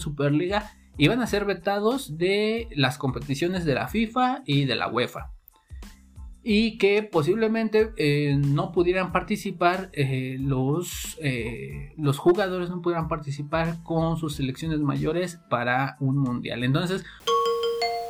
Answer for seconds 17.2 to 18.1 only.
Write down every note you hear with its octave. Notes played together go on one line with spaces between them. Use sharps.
A#4 C#6
A#4
A#4
F5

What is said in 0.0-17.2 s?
Superliga iban a ser vetados de las competiciones de la FIFA y de la UEFA y que posiblemente eh, no pudieran participar eh, los, los jugadores no pudieran participar con sus selecciones mayores para un mundial entonces